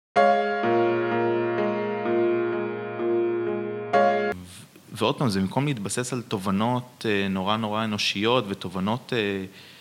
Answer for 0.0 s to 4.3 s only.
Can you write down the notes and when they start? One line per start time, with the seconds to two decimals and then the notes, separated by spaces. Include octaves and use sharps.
0.16 G#3 C#5 F5
0.63 A#2
1.11 A#2
1.58 G#3
2.05 A#2
2.52 G#3
2.99 A#2
3.47 G#3
3.93 G#3 C#5 F5